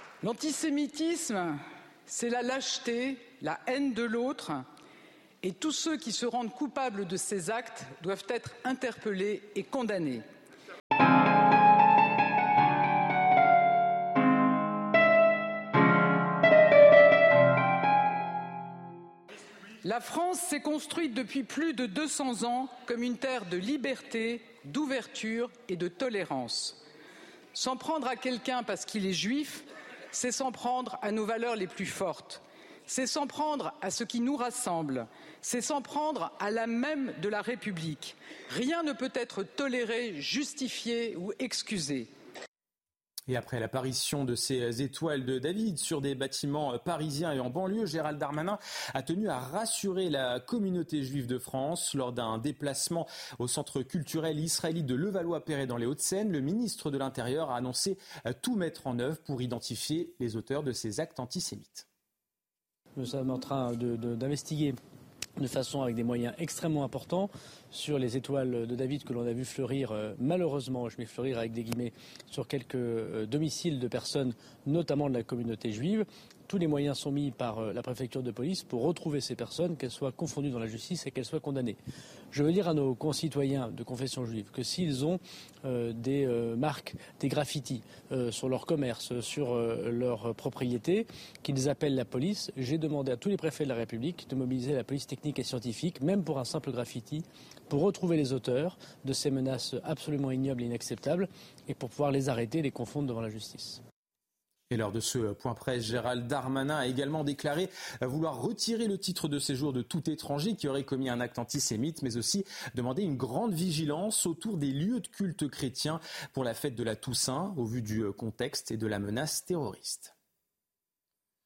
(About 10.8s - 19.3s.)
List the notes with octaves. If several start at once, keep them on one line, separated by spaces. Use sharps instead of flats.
A5
D3 F3 G#3 C4 G#5
G#5
G#5
A5
A5
G#5
F#5
D3 F#3 A3 G#5
G5
F#5
F#5
F5
D#3 G#3 C4
E5
D3 F3 G#3 C#4
E5
D#5
D5
E5
E5
C3 F3
G5
G#5